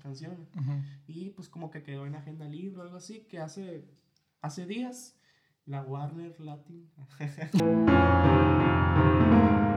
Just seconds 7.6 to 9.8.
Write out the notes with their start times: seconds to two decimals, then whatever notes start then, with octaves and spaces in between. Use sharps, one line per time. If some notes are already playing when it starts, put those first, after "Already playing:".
Already playing: A2 E3
7.87 F2 C#4
8.24 C3 D#3
8.60 F2
8.96 C3 D#3
9.20 A3
9.31 G#2 A#3